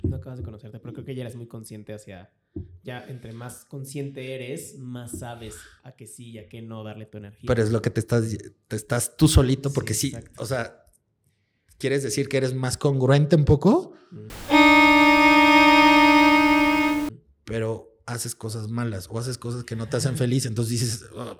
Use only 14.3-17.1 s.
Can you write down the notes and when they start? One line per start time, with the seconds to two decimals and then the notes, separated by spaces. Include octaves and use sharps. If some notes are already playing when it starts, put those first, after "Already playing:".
14.50 D4 D#4